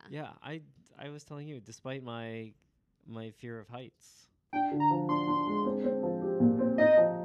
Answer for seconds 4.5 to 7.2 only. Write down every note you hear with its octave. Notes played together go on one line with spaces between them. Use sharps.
D4 G5
D3
A#5
F3
D4 C6
D4
G#3
C4
C4
F3
G4
A#2
C4
D#4 D#5
F3